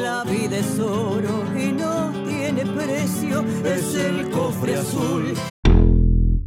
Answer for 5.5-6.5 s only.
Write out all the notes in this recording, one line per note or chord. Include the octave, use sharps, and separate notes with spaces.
E1